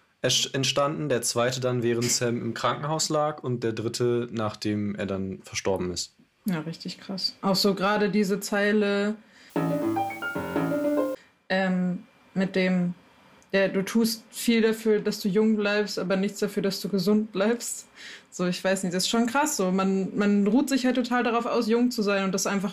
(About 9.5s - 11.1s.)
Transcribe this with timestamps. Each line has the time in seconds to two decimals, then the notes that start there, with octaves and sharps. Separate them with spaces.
9.56 A1
9.70 D4
9.82 A2
9.96 G5
10.10 C#7
10.22 F6
10.35 F1
10.56 A1
10.71 D4
10.84 D4
10.97 C5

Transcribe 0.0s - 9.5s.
entstanden, der zweite dann, während Sam im Krankenhaus lag und der dritte, nachdem er dann verstorben ist. Ja, richtig krass. Auch so gerade diese Zeile